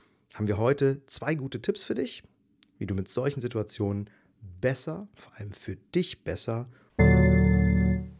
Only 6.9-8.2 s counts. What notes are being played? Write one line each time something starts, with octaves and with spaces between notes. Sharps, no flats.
D#2 A#2 D3 F#3 A6 C7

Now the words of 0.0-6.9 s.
haben wir heute zwei gute Tipps für dich, wie du mit solchen Situationen besser, vor allem für dich besser,